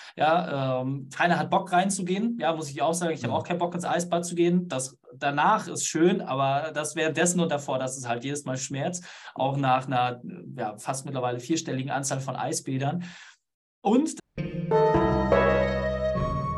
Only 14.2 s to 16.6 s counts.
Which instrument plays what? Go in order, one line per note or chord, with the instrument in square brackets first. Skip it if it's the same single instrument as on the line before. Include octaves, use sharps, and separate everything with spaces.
[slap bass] D#3 F3
[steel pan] A4 [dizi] D#5
[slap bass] C2 F#3 G3 [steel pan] E4
[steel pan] B4 C#5 E5
[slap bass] D#1 C#3 F#3 [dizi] C#6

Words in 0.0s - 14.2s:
Ja, ähm, keiner hat Bock reinzugehen. Ja, muss ich auch sagen, ich habe auch keinen Bock ins Eisbad zu gehen. Das danach ist schön, aber das währenddessen und davor, das ist halt jedes Mal Schmerz, auch nach einer ja, fast mittlerweile vierstelligen Anzahl von Eisbädern. Und,